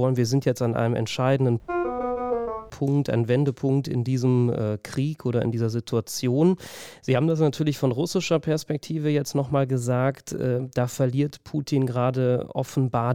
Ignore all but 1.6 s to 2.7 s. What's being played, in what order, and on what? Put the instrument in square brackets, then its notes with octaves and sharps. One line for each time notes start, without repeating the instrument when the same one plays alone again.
[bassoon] F4
B3
B3
B3
A#3
A3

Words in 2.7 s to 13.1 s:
Punkt, ein Wendepunkt in diesem äh, Krieg oder in dieser Situation. Sie haben das natürlich von russischer Perspektive jetzt nochmal gesagt. Äh, da verliert Putin gerade offenbar